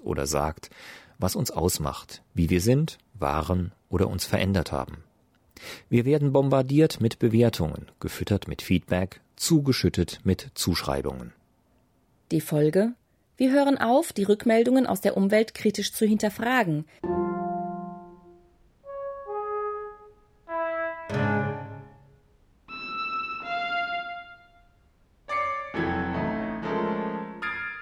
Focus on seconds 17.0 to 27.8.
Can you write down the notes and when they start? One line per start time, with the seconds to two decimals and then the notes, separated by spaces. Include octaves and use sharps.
17.04 F3 G3 F4 A5
18.86 C#5
19.28 G#4
20.49 E4
21.10 G#2 C#3 D4
22.70 E6
23.43 F5
25.28 C#5 D5 D6 C7 C#7
25.74 F1 E3 F#3 A4 G5 G#6
26.13 A1 A3 D#4
26.62 F3 G#3 A3 C#4 A4 A#4
27.42 D#6 F6 G#6 A6 C7 D7